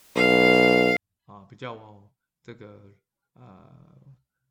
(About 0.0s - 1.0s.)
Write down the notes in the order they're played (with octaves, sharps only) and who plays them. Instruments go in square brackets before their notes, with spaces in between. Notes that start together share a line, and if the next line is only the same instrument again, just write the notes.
[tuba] B1 [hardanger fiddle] F5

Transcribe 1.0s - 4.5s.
啊，比较这个呃